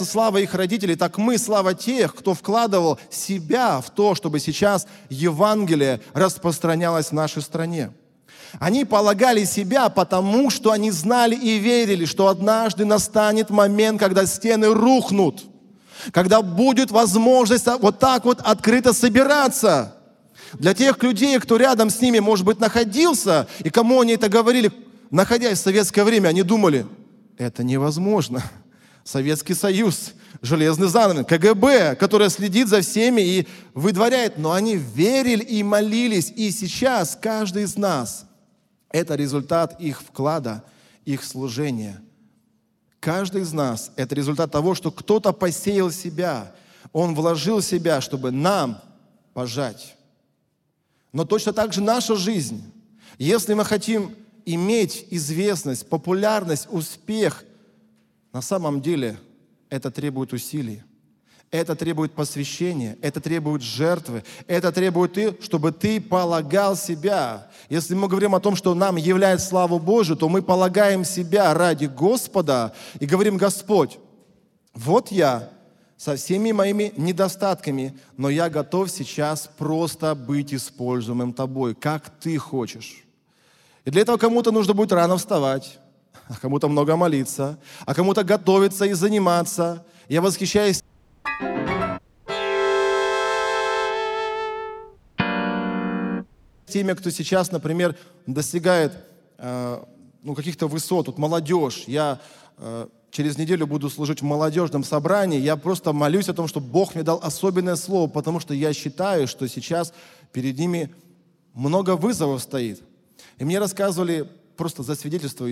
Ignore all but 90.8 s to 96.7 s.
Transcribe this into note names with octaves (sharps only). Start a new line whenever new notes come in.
A5 D6 G#6 A#6 B6 D#7
G3 C4 E4 F4
C3 D#3 A3 C4
A#1 F#3 G4 C#6 C#7
A1 F#2 E5 E6
G3 A4 C5 E5 G#5
F#3 G3 A#3 D4 B4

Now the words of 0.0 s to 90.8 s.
слава их родителей, так мы слава тех, кто вкладывал себя в то, чтобы сейчас Евангелие распространялось в нашей стране. Они полагали себя, потому что они знали и верили, что однажды настанет момент, когда стены рухнут, когда будет возможность вот так вот открыто собираться. Для тех людей, кто рядом с ними, может быть, находился, и кому они это говорили, находясь в советское время, они думали, это невозможно. Советский Союз, железный занавес, КГБ, которая следит за всеми и выдворяет. Но они верили и молились. И сейчас каждый из нас– это результат их вклада, их служения. Каждый из нас– это результат того, что кто-то посеял себя, он вложил себя, чтобы нам пожать. Но точно так же наша жизнь. Если мы хотим иметь известность, популярность, успех– на самом деле это требует усилий. Это требует посвящения, это требует жертвы, это требует, чтобы ты полагал себя. Если мы говорим о том, что нам является славу Божию, то мы полагаем себя ради Господа и говорим, Господь, вот я со всеми моими недостатками, но я готов сейчас просто быть используемым тобой, как ты хочешь. И для этого кому-то нужно будет рано вставать, а кому-то много молиться, а кому-то готовиться и заниматься. Я восхищаюсь